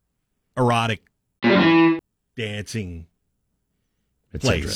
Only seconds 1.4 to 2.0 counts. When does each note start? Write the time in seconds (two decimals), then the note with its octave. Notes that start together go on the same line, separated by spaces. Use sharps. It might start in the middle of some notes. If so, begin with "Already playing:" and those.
1.44 A#2
1.49 G3
1.54 F#2
1.60 E3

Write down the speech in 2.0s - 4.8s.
dancing Et cetera, place